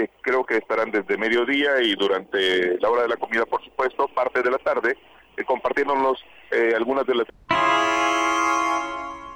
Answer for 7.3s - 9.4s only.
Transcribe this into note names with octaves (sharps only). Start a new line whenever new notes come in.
C#4 E4 F4 G#4 C6